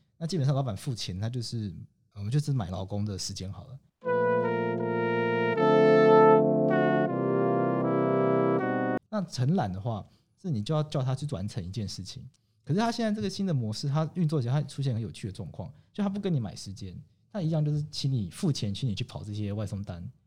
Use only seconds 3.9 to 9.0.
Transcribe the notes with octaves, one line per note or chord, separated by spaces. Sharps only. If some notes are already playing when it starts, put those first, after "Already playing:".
A#2 F3 A3 B4
A#4
A#4
D3 F3 A3 C4 A4
F#4
C3 E3 G3 A#3 F4
E4
B2 G3 C4 D#4 F#4